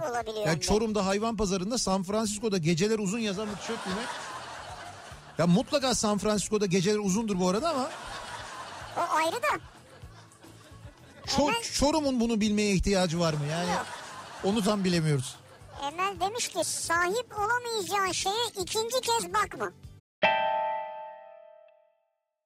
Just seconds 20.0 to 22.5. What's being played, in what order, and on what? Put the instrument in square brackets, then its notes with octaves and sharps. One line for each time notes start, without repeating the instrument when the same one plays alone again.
[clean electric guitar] D#5 E5 G5 A5